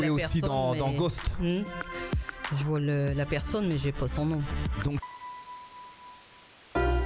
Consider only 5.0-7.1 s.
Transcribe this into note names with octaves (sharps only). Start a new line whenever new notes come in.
B5
B1 F4 G4 B5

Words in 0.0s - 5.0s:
joué la aussi personne, dans, mais- dans Ghost. Hmm. Je vois le- la personne, mais j'ai pas son nom. Donc